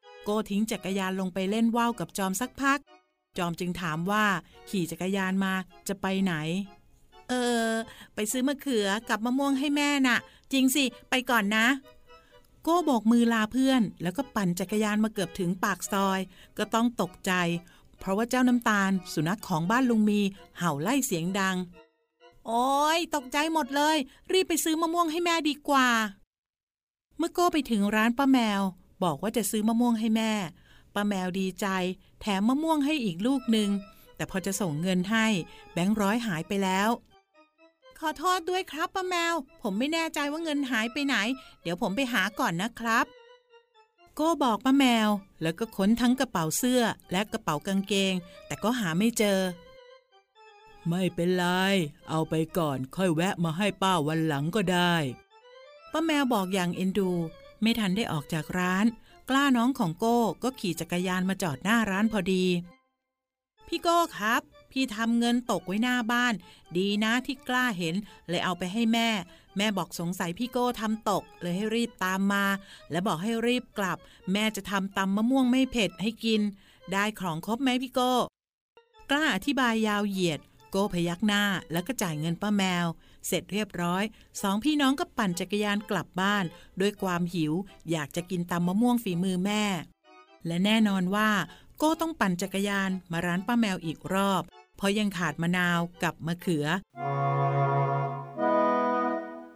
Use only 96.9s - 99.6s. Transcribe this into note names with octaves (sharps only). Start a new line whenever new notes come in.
C#3 B3 F4 F5
G#3 B3 E4 D#5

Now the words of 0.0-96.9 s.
โก้ทิ้งจักรยานลงไปเล่นว่าวกับจอมสักพักจอมจึงถามว่าขี่จักรยานมาจะไปไหนเออไปซื้อมะเขือกับมะม่วงให้แม่น่ะจริงสิ ไปก่อนนะโก้โบกมือลาเพื่อน แล้วก็ปั่นจักรยานมาเกือบถึงปากซอยก็ต้องตกใจเพราะว่าเจ้าน้ำตาล สุนัขของบ้านลุงมีเห่าไล่เสียงดังโอ้ยตกใจหมดเลยรีบไปซื้อมะม่วงให้แม่ดีกว่าเมื่อโก้ไปถึงร้านป้าแมวบอกว่าจะซื้อมะม่วงให้แม่ป้าแมวดีใจแถมมะม่วงให้อีกลูกหนึ่งแต่พอจะส่งเงินให้แบงค์ร้อยหายไปแล้วขอโทษด้วยครับป้าแมว ผมไม่แน่ใจว่าเงินหายไปไหนเดี๋ยวผมไปหาก่อนนะครับโก้บอกป้าแมวแล้วก็ค้นทั้งกระเป๋าเสื้อและกระเป๋ากางเกงแต่ก็หาไม่เจอไม่เป็นไรเอาไปก่อนค่อยแวะมาให้ป้าวันหลังก็ได้ป้าแมวบอกอย่างเอ็นดูไม่ทันได้ออกจากร้านกล้าน้องของโก้ก็ขี่จักรยานมาจอดหน้าร้านพอดีพี่โก้ครับ พี่ทำเงินตกไว้หน้าบ้านดีนะที่กล้าเห็นเลยเอาไปให้แม่แม่บอกสงสัยพี่โก้ทำตก เลยให้รีบตามมาและบอกให้รีบกลับแม่จะทำตำมะม่วงไม่เผ็ดให้กินได้ของครบไหมพี่โก้กล้าอธิบายยาวเหยียดโก้พยักหน้าแล้วก็จ่ายเงินป้าแมวเสร็จเรียบร้อยสองพี่น้องก็ปั่นจักรยานกลับบ้านด้วยความหิวอยากจะกินตำมะม่วงฝีมือแม่และแน่นอนว่าโก้ต้องปั่นจักรยานมาร้านป้าแมวอีกรอบเพราะยังขาดมะนาวกับมะเขือ